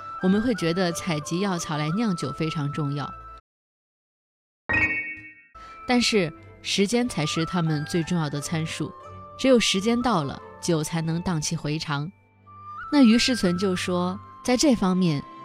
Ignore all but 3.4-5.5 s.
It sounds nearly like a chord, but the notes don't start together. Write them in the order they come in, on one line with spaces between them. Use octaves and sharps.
A#6 D#7 E7 C#7